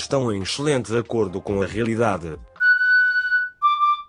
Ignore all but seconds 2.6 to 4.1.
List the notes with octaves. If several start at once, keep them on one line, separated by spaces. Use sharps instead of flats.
F#6
F#6
D6
D6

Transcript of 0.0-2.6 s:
estão em excelente acordo com a realidade.